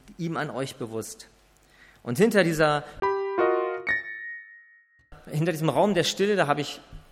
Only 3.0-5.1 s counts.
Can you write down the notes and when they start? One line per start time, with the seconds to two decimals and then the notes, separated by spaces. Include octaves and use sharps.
3.02 G4 B5
3.38 F4 F#4 A#4 D#5
3.87 A6 A#6 C#7